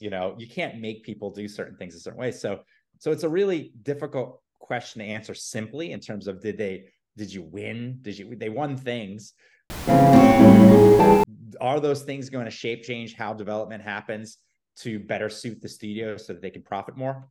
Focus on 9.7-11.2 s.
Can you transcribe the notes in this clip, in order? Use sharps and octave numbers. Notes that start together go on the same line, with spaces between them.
F2 C#3 E3 C4
C4 C#4 E4 F#4 C#5
A2 G3 A3 C#4 E4
D#4 G#4
E3 G3 G#4 G5 A5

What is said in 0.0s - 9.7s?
You know, you can't make people do certain things a certain way. So so it's a really difficult question to answer simply in terms of did they did you win? Did you they won things?